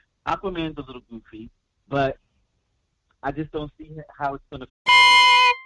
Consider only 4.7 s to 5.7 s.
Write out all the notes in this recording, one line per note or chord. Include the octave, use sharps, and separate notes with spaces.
B4 C6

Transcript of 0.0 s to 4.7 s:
Aquaman's a little goofy, but I just don't see how it's going to